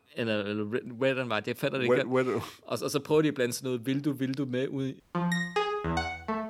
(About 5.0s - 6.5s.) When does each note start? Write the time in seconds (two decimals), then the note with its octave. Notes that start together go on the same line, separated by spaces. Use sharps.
5.15 F3
5.32 A#6
5.56 G#4
5.84 E2
5.97 F#5
6.28 A3